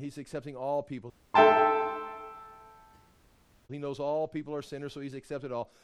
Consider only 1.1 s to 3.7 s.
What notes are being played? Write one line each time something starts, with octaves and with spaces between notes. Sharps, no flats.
A4 E5 G5 A5 C6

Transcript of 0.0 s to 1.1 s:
He's accepting all people.